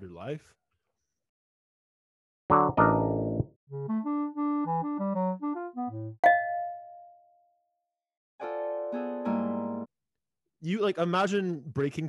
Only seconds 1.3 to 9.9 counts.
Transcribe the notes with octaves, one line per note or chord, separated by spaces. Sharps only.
D3 F#3
A1 D4 A#4 D#5
C#3
A3
D4
D4
E3
D4
G3
F#3
D4
F4
B3
A2
D#5 F5
F4 A4 C5 D5 F#5 G#5
B3 G#4 A4 C5
G#2 G3 A#3 E4 G#5 C6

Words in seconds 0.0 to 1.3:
of your life.